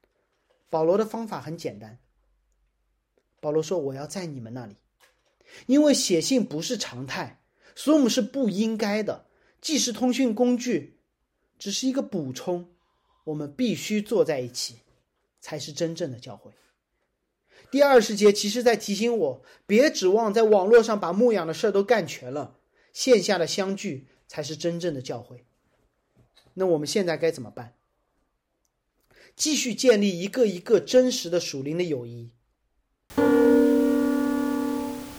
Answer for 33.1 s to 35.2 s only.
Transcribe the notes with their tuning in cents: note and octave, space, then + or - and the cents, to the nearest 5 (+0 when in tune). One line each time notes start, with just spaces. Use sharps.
B3 +35 D4 -35 A#4 +0